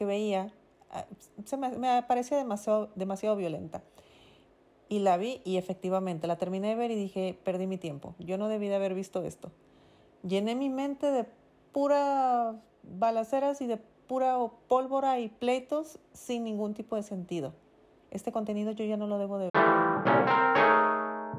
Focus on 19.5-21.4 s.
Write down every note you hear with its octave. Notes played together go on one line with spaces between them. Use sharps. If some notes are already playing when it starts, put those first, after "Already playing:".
E3 F3 G3 A3
C2 A#2 C#4
C4 A#4
A3 D#4 G#4 A#4 C#5